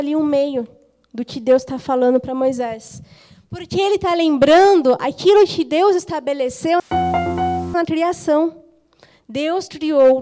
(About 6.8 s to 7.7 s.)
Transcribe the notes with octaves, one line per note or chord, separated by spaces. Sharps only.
F2 F#5
F5
F2
F#5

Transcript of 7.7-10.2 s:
na criação. Deus criou